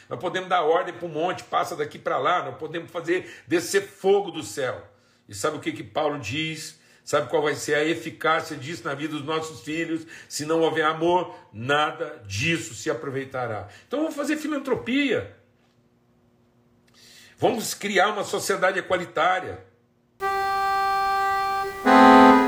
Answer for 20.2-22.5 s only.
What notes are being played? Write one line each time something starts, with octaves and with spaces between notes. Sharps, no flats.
G4
A3 B3 C4 G#4 B4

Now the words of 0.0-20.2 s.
Nós podemos dar ordem para o monte, passa daqui para lá. Nós podemos fazer descer fogo do céu. E sabe o que, que Paulo diz Sabe qual vai ser a eficácia disso na vida dos nossos filhos? Se não houver amor, nada disso se aproveitará. Então vamos fazer filantropia. Vamos criar uma sociedade equalitária.